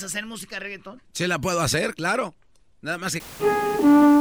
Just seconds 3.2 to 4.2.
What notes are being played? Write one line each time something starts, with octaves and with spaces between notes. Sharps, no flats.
G#4
D4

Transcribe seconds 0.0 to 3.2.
hacer música reggaetón? Sí la puedo hacer, claro. Nada más que